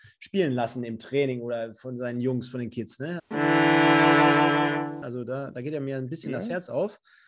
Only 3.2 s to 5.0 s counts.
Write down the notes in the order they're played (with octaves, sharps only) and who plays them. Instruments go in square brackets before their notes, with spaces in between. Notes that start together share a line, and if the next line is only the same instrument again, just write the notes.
[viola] D3 E3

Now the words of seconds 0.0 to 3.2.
spielen lassen im Training oder von seinen Jungs, von den Kids, ne?